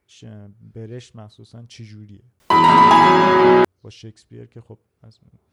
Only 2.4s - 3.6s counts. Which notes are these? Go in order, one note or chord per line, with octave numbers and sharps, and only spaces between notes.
E2 B5
F#1 A#5
B5
E2 G#5
F#3
F#3
B2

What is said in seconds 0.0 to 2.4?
برشت مخصوصا چجوریه